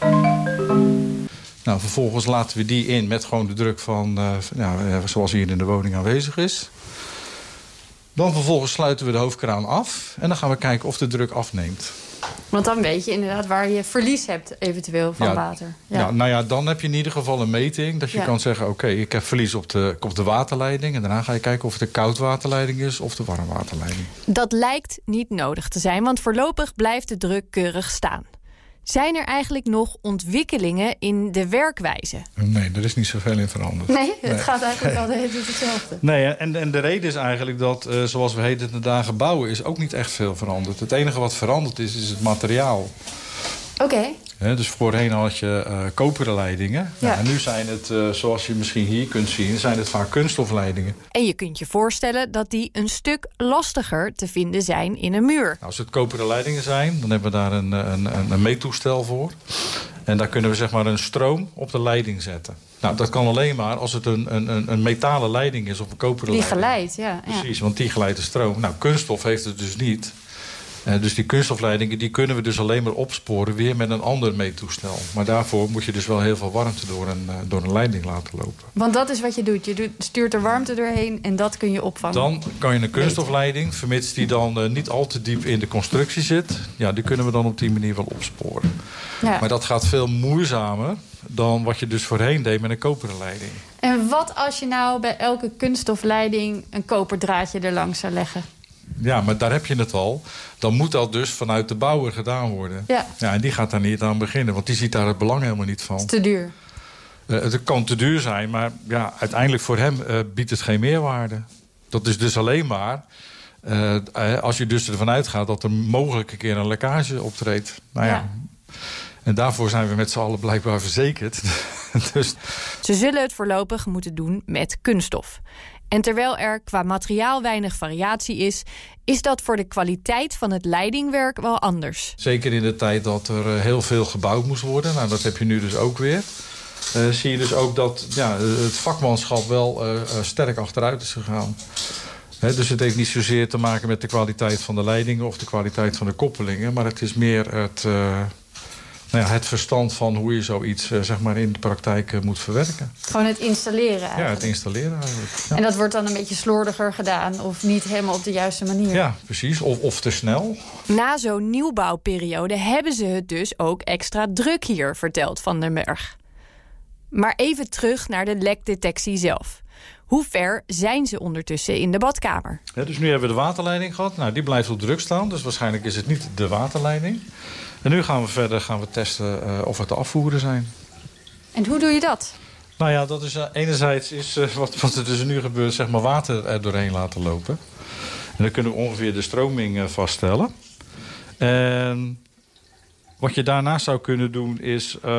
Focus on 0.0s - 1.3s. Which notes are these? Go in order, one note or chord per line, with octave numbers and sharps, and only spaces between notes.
D#3 G#3 D4 D#5
C6
F5
C5
G4
D3 G#3 C4 G4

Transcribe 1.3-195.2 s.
Nou, vervolgens laten we die in met gewoon de druk van, uh, ja, zoals hier in de woning aanwezig is. Dan vervolgens sluiten we de hoofdkraan af. En dan gaan we kijken of de druk afneemt. Want dan weet je inderdaad waar je verlies hebt eventueel van ja, water. Ja. ja. nou ja, dan heb je in ieder geval een meting. Dat je Ja. kan zeggen, oké, okay, ik heb verlies op de, op de waterleiding. En daarna ga je kijken of het de koudwaterleiding is of de warmwaterleiding. Dat lijkt niet nodig te zijn, want voorlopig blijft de druk keurig staan. Zijn er eigenlijk nog ontwikkelingen in de werkwijze? Nee, er is niet zoveel in veranderd. Nee, het gaat eigenlijk al de hele tijd hetzelfde. Nee, en, en de reden is eigenlijk dat, uh, zoals we heden de dagen bouwen... is ook niet echt veel veranderd. Het enige wat veranderd is, is het materiaal. Oké. Okay. Dus voorheen had je uh, koperen leidingen. Ja. Nou, en nu zijn het, uh, zoals je misschien hier kunt zien... zijn het vaak kunststofleidingen. En je kunt je voorstellen dat die een stuk lastiger te vinden zijn in een muur. Nou, als het koperen leidingen zijn, dan hebben we daar een, een, een, meettoestel voor. En daar kunnen we zeg maar een stroom op de leiding zetten. Nou, dat kan alleen maar als het een, een, een metalen leiding is of een koperen die leiding. geleidt, ja. Precies, want die geleidt de stroom. Nou, kunststof heeft het dus niet... Uh, dus die kunststofleidingen die kunnen we dus alleen maar opsporen weer met een ander meettoestel. Maar daarvoor moet je dus wel heel veel warmte door een, uh, door een leiding laten lopen. Want dat is wat je doet. Je doet, stuurt er warmte doorheen en dat kun je opvangen. Dan kan je een kunststofleiding, vermits die dan uh, niet al te diep in de constructie zit... ja, die kunnen we dan op die manier wel opsporen. Ja. Maar dat gaat veel moeizamer dan wat je dus voorheen deed met een koperen leiding. En wat als je nou bij elke kunststofleiding een koperdraadje erlangs zou leggen? Ja, maar daar heb je het al. Dan moet dat dus vanuit de bouwer gedaan worden. Ja. ja en die gaat daar niet aan beginnen, want die ziet daar het belang helemaal niet van. Het is te duur. Uh, het kan te duur zijn, maar ja, uiteindelijk voor hem uh, biedt het geen meerwaarde. Dat is dus alleen maar uh, als je dus ervan uitgaat dat er mogelijk een keer een lekkage optreedt. Nou ja. ja. En daarvoor zijn we met z'n allen blijkbaar verzekerd. dus... Ze zullen het voorlopig moeten doen met kunststof. En terwijl er qua materiaal weinig variatie is, is dat voor de kwaliteit van het leidingwerk wel anders. Zeker in de tijd dat er eh, heel veel gebouwd moest worden. Nou, dat heb je nu dus ook weer. Uh, zie je dus ook dat ja, het vakmanschap wel uh, sterk achteruit is gegaan. Dus het heeft niet zozeer te maken met de kwaliteit van de leidingen... of de kwaliteit van de koppelingen. Maar het is meer het, nou ja, het verstand van hoe je zoiets uh, zeg maar in de praktijk uh, moet verwerken. Gewoon het installeren eigenlijk. Ja, het installeren eigenlijk. Ja. En dat wordt dan een beetje slordiger gedaan of niet helemaal op de juiste manier. Ja, precies. Of, of te snel. Na zo'n nieuwbouwperiode hebben ze het dus ook extra druk hier, vertelt Van den Berg. Maar even terug naar de lekdetectie zelf. Hoe ver zijn ze ondertussen in de badkamer? Ja, dus nu hebben we de waterleiding gehad. Nou, die blijft op druk staan. Dus waarschijnlijk is het niet de waterleiding. En nu gaan we verder gaan we testen uh, of het te afvoeren zijn. En hoe doe je dat? Nou ja, dat is uh, enerzijds is uh, wat, wat er dus nu gebeurt, zeg maar water er doorheen laten lopen. En dan kunnen we ongeveer de stroming vaststellen. En wat je daarnaast zou kunnen doen is